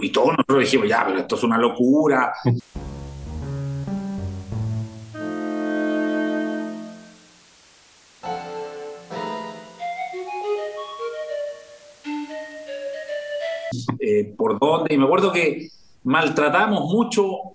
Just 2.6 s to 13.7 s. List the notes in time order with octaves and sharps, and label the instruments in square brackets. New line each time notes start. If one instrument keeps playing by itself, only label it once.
[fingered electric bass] C#2
D#2
C#3
G3
F#2
A2
[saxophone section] F3 A3 D#4
[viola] D3 A4 [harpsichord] F3 C4 [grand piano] F#5 A5
[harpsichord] D#2 F3 A3 [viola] G#4 [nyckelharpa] B4 A#5
[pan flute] F5
F#5
F#4
G#5
G#4
D#5
C#6
A#4
D#5
D5
D4
D#5
C#5
D#5
D5
E5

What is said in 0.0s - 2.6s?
Y todos nosotros dijimos, ya, pero esto es una locura,